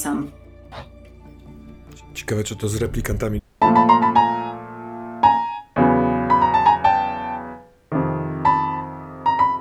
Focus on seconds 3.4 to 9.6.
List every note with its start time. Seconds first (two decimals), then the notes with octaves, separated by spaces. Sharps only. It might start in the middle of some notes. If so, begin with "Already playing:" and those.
3.61 A#2 F3 A3 A5 B5
3.75 A5 B5
3.89 A#5 C6
4.02 A5 B5
4.15 G#5 A#5
5.23 G#5 A#5
5.76 E2 C#3 F#3 B3
6.30 B5
6.42 A#5
6.54 A5
6.66 G#5 A#5
6.84 G5 A5
7.92 F2 C3 D#3
8.45 A5 B5
9.26 A#5
9.39 B5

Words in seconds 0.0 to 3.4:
sam. Ciekawe, czy to z replikantami